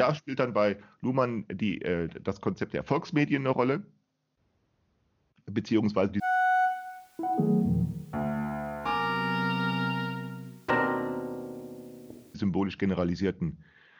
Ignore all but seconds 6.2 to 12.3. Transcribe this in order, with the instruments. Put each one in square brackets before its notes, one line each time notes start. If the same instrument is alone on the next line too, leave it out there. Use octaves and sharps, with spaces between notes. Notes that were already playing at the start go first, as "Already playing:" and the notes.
[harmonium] F#5
[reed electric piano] E4 F#5
D#3 F#3 A3 B3 G#4
E2 A#2 D#3 F3
[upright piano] D2
[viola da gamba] C3 F#3 B3 [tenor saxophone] A#4 [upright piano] G#5 D6
[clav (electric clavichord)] D#2 B2 C4 D4 A#4 A#5